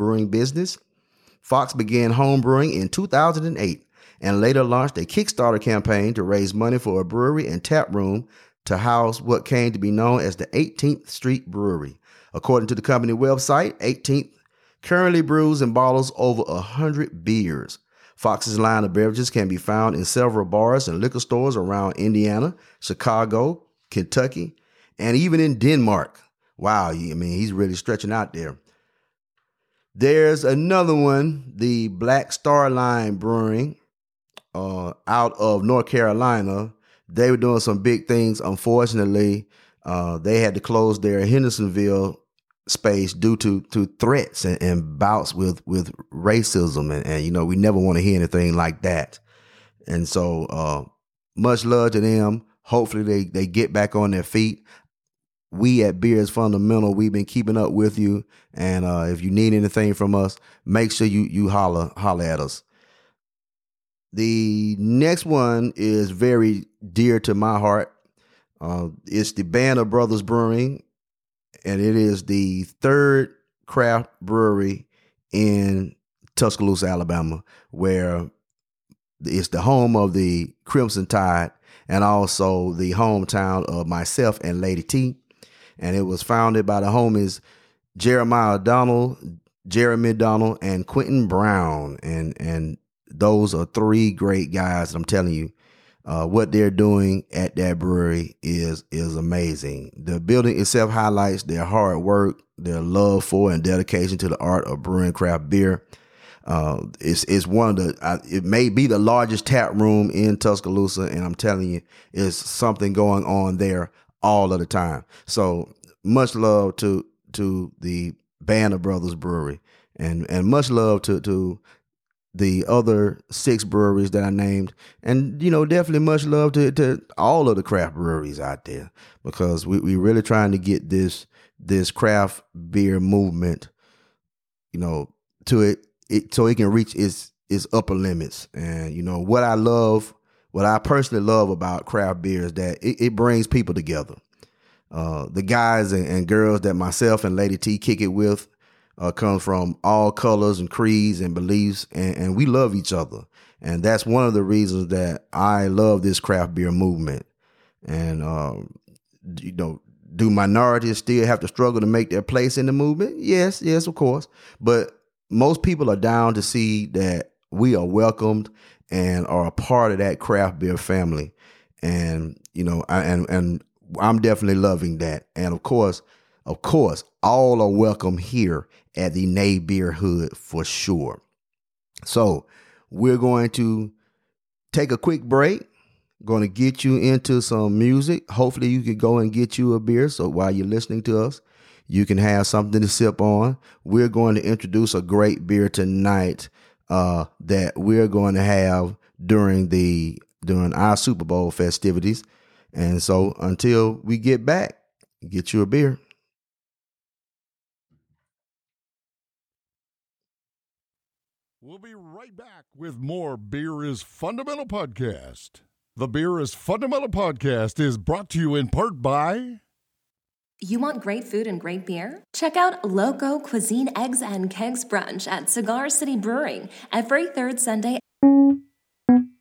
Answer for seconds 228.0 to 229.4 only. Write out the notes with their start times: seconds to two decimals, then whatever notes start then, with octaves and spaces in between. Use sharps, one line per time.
228.23 C#4
229.09 B3